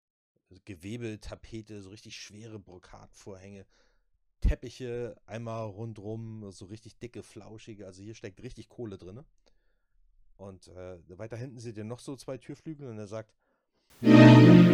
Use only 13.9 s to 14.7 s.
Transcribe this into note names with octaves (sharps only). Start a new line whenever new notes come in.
B2 A3 D4 D#4 D#5
F3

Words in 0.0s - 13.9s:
Gewebeltapete, so richtig schwere Brokatvorhänge. Teppiche einmal rundrum, so richtig dicke, flauschige. Also hier steckt richtig Kohle drin. Und äh, weiter hinten seht ihr noch so zwei Türflügel und er sagt,